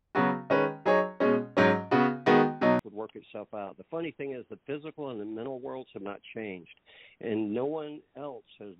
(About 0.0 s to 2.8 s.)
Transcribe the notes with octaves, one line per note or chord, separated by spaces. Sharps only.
C#3 F#3 B3 F#4
D#3 G#3 C#4 B4
F#3 D#4 G#4 C#5
B2 G#3 C#4
G#2 F#3 C#4
C#3 B3 F#4
D#3 G#3 B3 F#4
B2 F#3 D#4